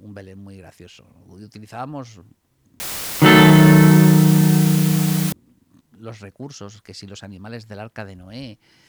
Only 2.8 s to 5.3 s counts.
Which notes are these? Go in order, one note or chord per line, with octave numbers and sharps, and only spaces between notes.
D#3 F#3 A3 A4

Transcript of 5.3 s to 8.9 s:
los recursos, que si los animales del arca de Noé,